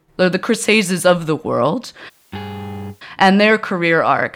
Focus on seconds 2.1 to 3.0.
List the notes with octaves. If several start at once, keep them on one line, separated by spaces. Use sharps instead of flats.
G2 G#4